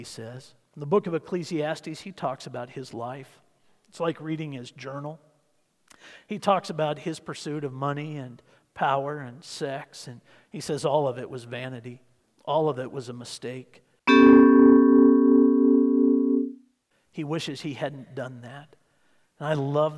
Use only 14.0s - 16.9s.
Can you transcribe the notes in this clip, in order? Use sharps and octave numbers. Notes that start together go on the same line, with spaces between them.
B3 C#4 G4 A4